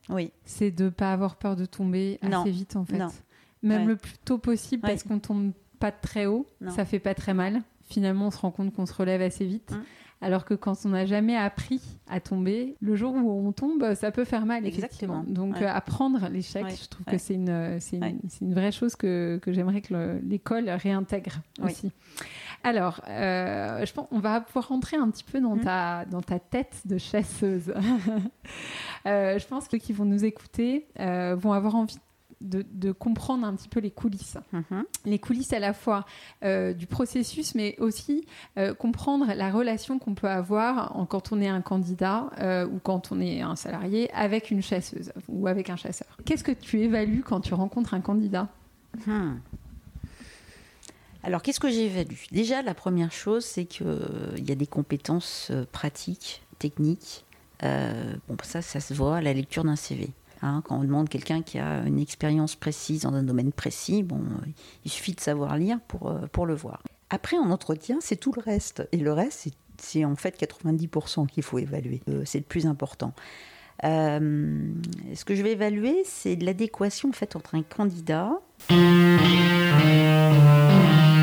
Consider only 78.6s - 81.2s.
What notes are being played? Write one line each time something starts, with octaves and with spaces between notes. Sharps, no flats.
F3
D#3
F3
D3
D#3
D3
G3
F3
D#3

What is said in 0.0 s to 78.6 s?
Oui. C'est de pas avoir peur de tomber assez vite, en fait. Même le plus tôt possible, parce qu'on tombe pas très haut, ça fait pas très mal. Finalement, on se rend compte qu'on se relève assez vite. Hum. Alors que quand on n'a jamais appris à tomber, le jour où on tombe, ça peut faire mal. Exactement. Donc euh, apprendre l'échec, je trouve que c'est une, c'est une, vraie chose que, que j'aimerais que l'école réintègre aussi. Alors, euh, je pense on va pouvoir rentrer un petit peu dans, mmh. ta, dans ta tête de chasseuse. euh, je pense que ceux qui vont nous écouter euh, vont avoir envie de, comprendre un petit peu les coulisses. Mhm. Les coulisses à la fois euh, du processus, mais aussi euh, comprendre la relation qu'on peut avoir en, quand on est un candidat euh, ou quand on est un salarié avec une chasseuse ou avec un chasseur. Qu'est-ce que tu évalues quand tu rencontres un candidat? Hmm. Alors, qu'est-ce que j'évalue? Déjà, la première chose, c'est qu'il y a des compétences pratiques, techniques. bon, ça, ça se voit à la lecture d'un CV. Hein, quand on demande quelqu'un qui a une expérience précise dans un domaine précis, bon, il suffit de savoir lire pour, euh, pour le voir. Après, en entretien, c'est tout le reste. Et le reste, c'est en fait 90% qu'il faut évaluer. Euh, c'est le plus important. Euh, ce que je vais évaluer, c'est l'adéquation en fait entre un candidat